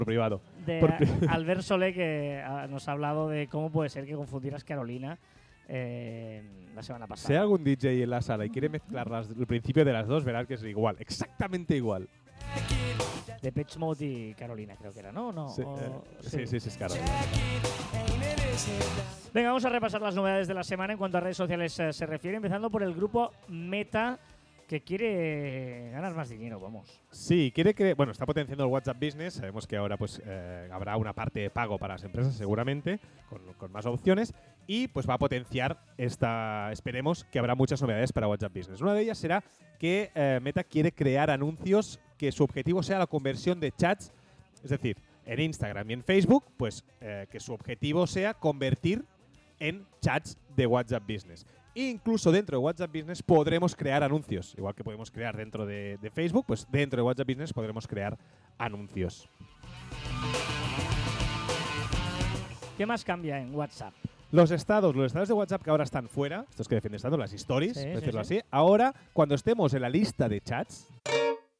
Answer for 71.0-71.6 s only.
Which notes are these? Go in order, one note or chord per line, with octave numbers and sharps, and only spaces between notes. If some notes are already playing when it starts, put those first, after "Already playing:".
C#4 A4 A#4 D5